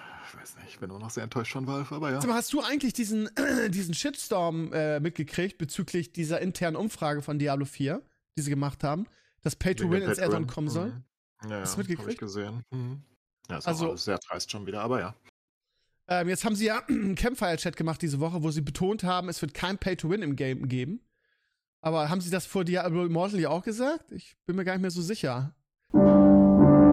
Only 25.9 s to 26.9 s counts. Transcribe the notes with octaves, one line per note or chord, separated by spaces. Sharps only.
D2 D3 G3 D4
D2 D3 G3 D4